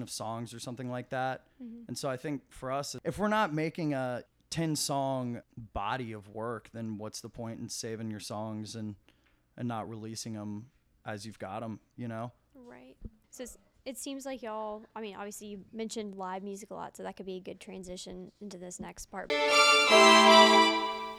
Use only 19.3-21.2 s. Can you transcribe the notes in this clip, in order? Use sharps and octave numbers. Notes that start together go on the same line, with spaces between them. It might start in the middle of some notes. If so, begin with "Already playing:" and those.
Already playing: D4 A4
D6 F6
A3 E4 G4 C6 E6
B5 D6